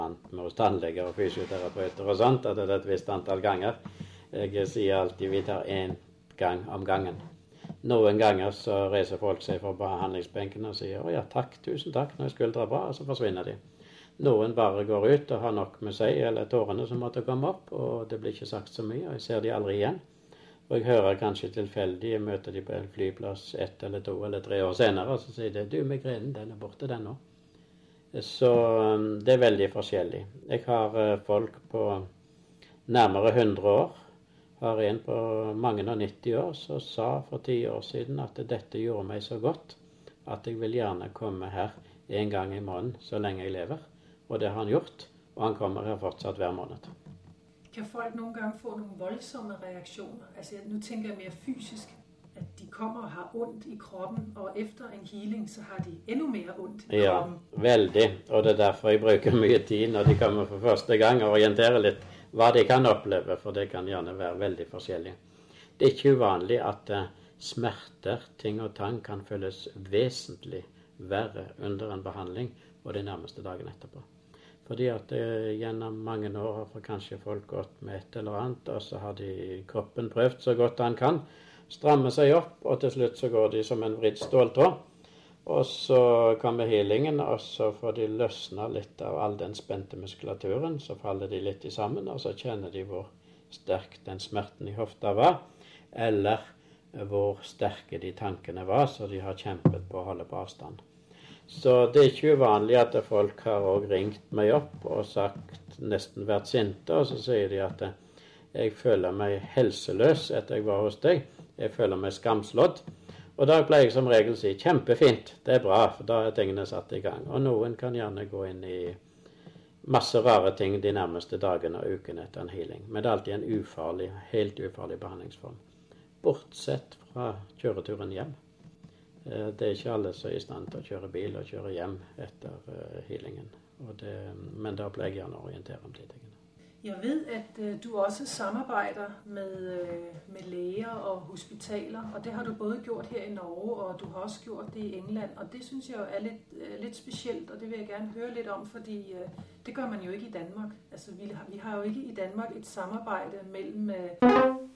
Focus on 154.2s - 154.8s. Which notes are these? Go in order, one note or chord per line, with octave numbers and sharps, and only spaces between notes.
B3
G#4
C4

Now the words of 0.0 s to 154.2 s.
vant med hos tannleger og fysioterapeuter og sånt, at det er et visst antall ganger. Jeg sier alltid vi tar én gang om gangen. Noen ganger så reiser folk seg fra behandlingsbenken og sier 'Å ja, takk, tusen takk, nå er skuldra bra', og så forsvinner de. Noen bare går ut og har nok med seg, eller tårene som måtte komme opp, og det blir ikke sagt så mye, og jeg ser de aldri igjen. Og jeg hører kanskje tilfeldig, jeg møter de på en flyplass ett eller to eller tre år senere, og så sier de 'Du, migrenen, den er borte, den nå'. Så um, det er veldig forskjellig. Jeg har uh, folk på nærmere 100 år har en på mange og 90 år som sa for ti år siden at dette gjorde meg så godt at jeg vil gjerne komme her en gang i måneden så lenge jeg lever. Og det har han gjort, og han kommer her fortsatt hver måned. Kan folk noen gang få noen voldsomme reaksjoner? Altså, Nå tenker jeg mer fysisk. At de kommer og har vondt i kroppen, og etter en healing så har de enda mer vondt i kroppen. Ja, veldig. Og det er derfor jeg bruker mye tid når de kommer for første gang, og orienterer litt hva de kan oppleve, for det kan gjerne være veldig forskjellig. Det er ikke uvanlig at uh, smerter, ting og tang kan føles vesentlig verre under en behandling og de nærmeste dagene etterpå. Fordi at det gjennom mange år har kanskje folk gått med et eller annet, og så har de kroppen prøvd så godt han kan, Strammer seg opp, og til slutt så går de som en vridd ståltråd. Og så kommer healingen, og så får de løsna litt av all den spente muskulaturen. Så faller de litt i sammen, og så kjenner de hvor sterk den smerten i hofta var. Eller hvor sterke de tankene var, så de har kjempet på å holde på avstand. Så det er ikke uvanlig at folk har også ringt meg opp og sagt, nesten vært sinte, og så sier de at jeg føler meg helseløs etter jeg var hos deg. Jeg føler meg skamslått. Og da pleier jeg som regel å si kjempefint, det er bra, for da er tingene satt i gang. Og noen kan gjerne gå inn i masse rare ting de nærmeste dagene og ukene etter en healing. Men det er alltid en ufarlig, helt ufarlig behandlingsform. Bortsett fra kjøreturen hjem. Eh, det er ikke alle som er i stand til å kjøre bil og kjøre hjem etter eh, healingen. Det, men da pleier jeg gjerne å orientere om de tingene. Jeg vet at uh, du også samarbeider med, med, leger og hospitaler. og Det har du både gjort her i Norge og du har også gjort det i England. og Det syns jeg er litt, litt, spesielt, og det vil jeg gjerne høre litt om. fordi det gjør man jo ikke i Danmark. Altså, vi, har, vi har jo ikke i Danmark et samarbeid mellom